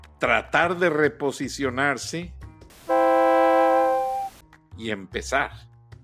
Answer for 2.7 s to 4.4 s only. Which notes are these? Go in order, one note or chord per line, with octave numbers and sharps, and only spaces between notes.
E4 C5 G5